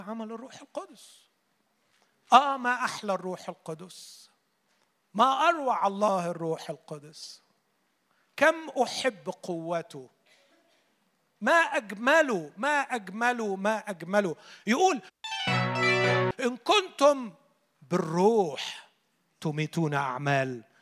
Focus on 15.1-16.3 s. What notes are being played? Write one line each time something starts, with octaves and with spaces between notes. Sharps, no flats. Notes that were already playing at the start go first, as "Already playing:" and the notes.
A5
G5
F#5
B2 F#3 E5
E5
D5
E5
B2 F#3 D5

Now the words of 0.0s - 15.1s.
عمل الروح القدس. آه ما أحلى الروح القدس. ما أروع الله الروح القدس. كم أحب قوته؟ ما أجمله ما أجمله ما أجمله. يقول